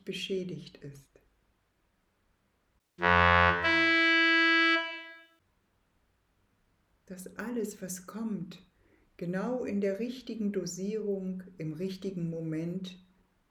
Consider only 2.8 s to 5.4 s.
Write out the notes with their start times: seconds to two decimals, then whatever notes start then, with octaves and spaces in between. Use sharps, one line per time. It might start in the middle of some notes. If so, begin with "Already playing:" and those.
3.00 F2
3.64 E4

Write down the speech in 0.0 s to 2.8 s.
beschädigt ist,